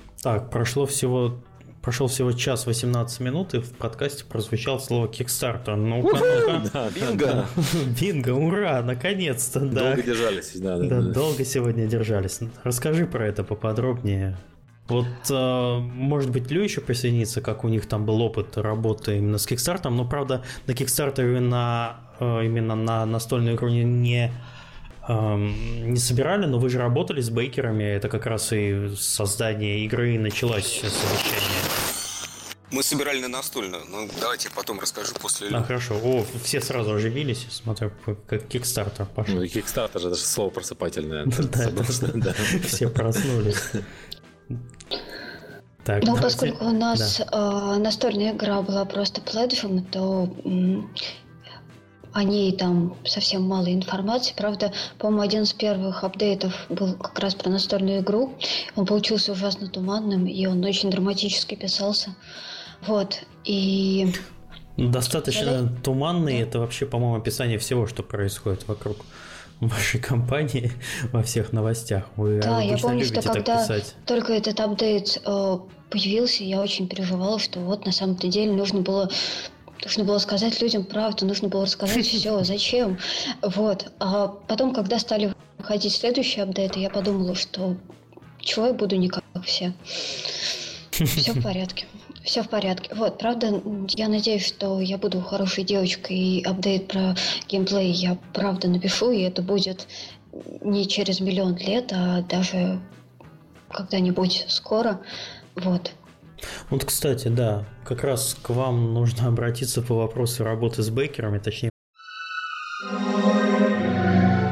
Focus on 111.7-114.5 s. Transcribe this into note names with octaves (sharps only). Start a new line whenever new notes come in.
E6 F#6
D#6 F6
G3 G#3 B3 C5 D#5 A#6
G2 B2 F#3 F4 F#5
A4 F#5